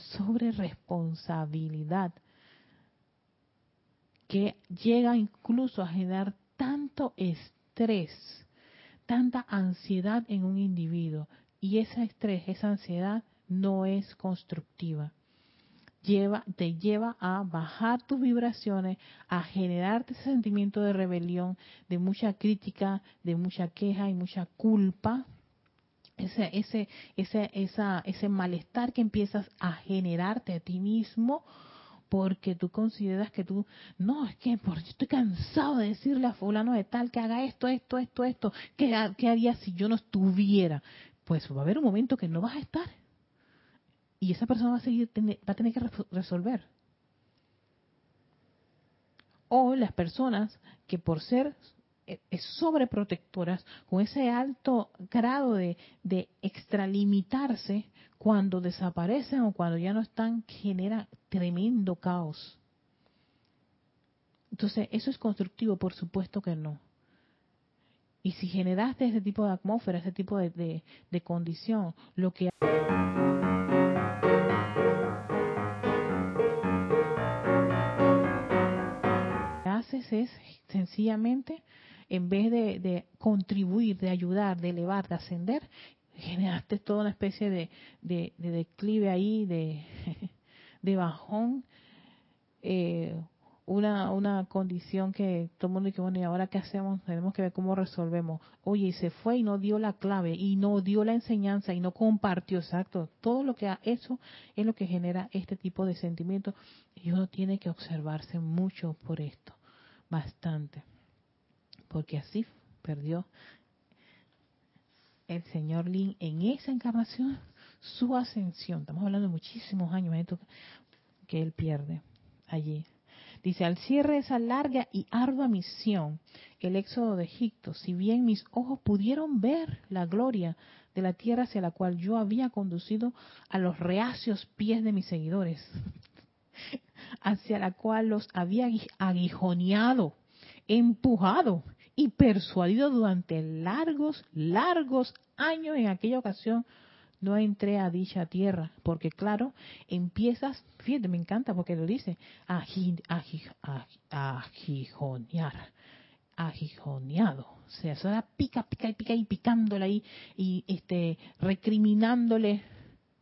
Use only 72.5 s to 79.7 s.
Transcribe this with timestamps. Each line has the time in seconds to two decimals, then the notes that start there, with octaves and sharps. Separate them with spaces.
72.62 D#3 A#3 D#4
72.89 F#2
73.16 C#3 F#3
73.42 F#2
73.68 C#3 F#3
73.96 G#2
74.23 D#3 F#3 A#3
74.49 G#2
74.76 D#3 F#3 A#3
75.03 G#2
75.29 D#3 G#3 B3
75.57 G#2
75.83 D#3 G#3 B3
76.09 F#2
76.36 D#3 A#3
76.63 F#2
76.90 D#3 A#3
77.16 A#1
77.44 A#2 F#3 C#4
77.70 A#1
77.97 A#2 F#3 C#4
78.23 G#1
78.50 G#2 F#3 B3
78.76 G#1
79.03 G#2 F#3 B3
79.30 D#2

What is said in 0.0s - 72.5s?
sobreresponsabilidad que llega incluso a generar tanto estrés, tanta ansiedad en un individuo. Y ese estrés, esa ansiedad no es constructiva te lleva a bajar tus vibraciones, a generarte ese sentimiento de rebelión, de mucha crítica, de mucha queja y mucha culpa. Ese, ese, ese, esa, ese malestar que empiezas a generarte a ti mismo porque tú consideras que tú, no, es que por, yo estoy cansado de decirle a fulano de tal que haga esto, esto, esto, esto, ¿qué, qué haría si yo no estuviera? Pues va a haber un momento que no vas a estar y esa persona va a seguir va a tener que resolver. O las personas que por ser eh, sobreprotectoras con ese alto grado de, de extralimitarse cuando desaparecen o cuando ya no están genera tremendo caos. Entonces eso es constructivo por supuesto que no y si generaste ese tipo de atmósfera, ese tipo de, condición, lo que